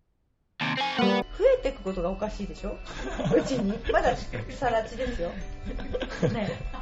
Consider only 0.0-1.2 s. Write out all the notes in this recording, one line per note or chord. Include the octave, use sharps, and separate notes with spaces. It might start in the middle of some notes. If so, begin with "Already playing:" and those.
D#2 C3
C4 G#5
G3 A#3 B4 F#5